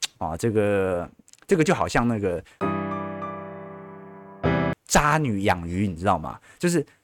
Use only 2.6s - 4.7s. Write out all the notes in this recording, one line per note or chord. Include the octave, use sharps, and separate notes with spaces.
G2 E3 G3 D#6
D6
D6
E2 C3 E3 G3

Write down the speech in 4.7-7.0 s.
渣女养鱼，你知道吗？就是